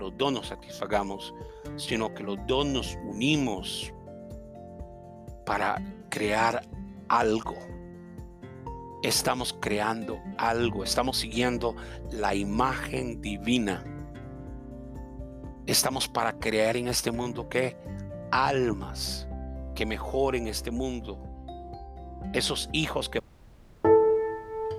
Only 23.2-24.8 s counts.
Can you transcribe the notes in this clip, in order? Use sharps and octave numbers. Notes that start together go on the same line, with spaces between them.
A4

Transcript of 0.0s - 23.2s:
los dos nos satisfagamos, sino que los dos nos unimos para crear algo. Estamos creando algo, estamos siguiendo la imagen divina. Estamos para crear en este mundo que almas que mejoren este mundo. Esos hijos que